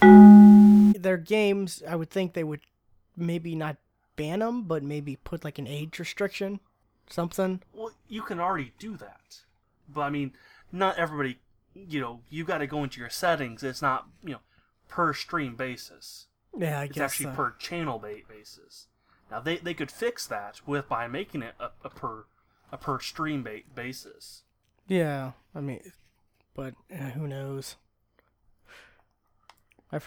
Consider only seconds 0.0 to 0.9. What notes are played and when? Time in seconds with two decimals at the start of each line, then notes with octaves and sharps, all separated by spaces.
0.02 G#3 F#4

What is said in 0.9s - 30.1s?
their games. I would think they would maybe not ban them, but maybe put like an age restriction, something. Well, you can already do that, but I mean, not everybody. You know, you got to go into your settings. It's not you know per stream basis. Yeah, I guess It's guess. actually so. per channel ba- basis. Now they they could fix that with by making it a, a per a per stream ba- basis. Yeah, I mean, but uh, who knows? I've